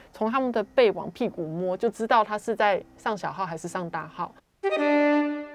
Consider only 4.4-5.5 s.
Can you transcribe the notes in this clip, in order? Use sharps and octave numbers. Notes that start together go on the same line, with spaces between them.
G4
D#5
D4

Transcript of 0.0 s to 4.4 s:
从他们的背往屁股摸，就知道他是在上小号还是上大号。